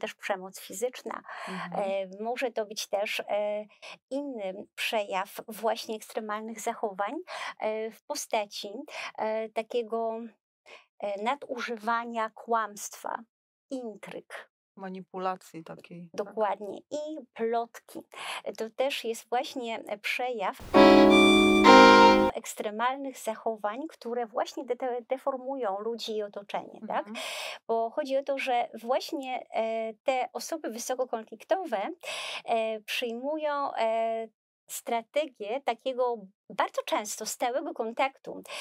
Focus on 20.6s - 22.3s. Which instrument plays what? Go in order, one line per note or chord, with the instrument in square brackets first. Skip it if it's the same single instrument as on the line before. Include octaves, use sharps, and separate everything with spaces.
[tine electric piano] G#3 D#4 F#4 [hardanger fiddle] C#4 E4
[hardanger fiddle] D6
[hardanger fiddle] C4 [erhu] A#4